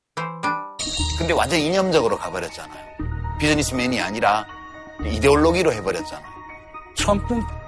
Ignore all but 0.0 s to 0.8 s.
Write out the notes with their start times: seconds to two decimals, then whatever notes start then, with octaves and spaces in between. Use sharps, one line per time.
0.17 E3 C5
0.43 G3 D4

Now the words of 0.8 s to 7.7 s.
근데 완전 이념적으로 가버렸잖아요. 비즈니스맨이 아니라 이데올로기로 해버렸잖아요. 트럼프는